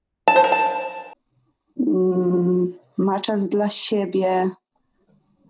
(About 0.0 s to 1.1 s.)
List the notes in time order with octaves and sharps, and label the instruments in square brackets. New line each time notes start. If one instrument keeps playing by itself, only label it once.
[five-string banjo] A5
C5
A#4
A5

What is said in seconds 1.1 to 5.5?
mm, ma czas dla siebie.